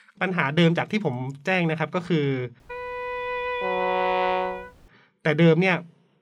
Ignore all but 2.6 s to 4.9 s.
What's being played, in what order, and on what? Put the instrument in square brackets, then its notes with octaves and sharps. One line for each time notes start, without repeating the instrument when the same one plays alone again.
[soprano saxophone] B4
[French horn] F#3